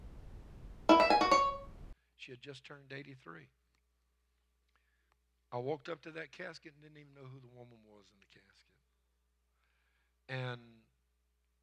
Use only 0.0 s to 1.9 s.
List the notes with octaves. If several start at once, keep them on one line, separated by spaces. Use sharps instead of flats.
E4
E5
G#5
F#4
C#5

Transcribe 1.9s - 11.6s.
She had just turned 83. I walked up to that casket and didn't even know who the woman was in the casket. And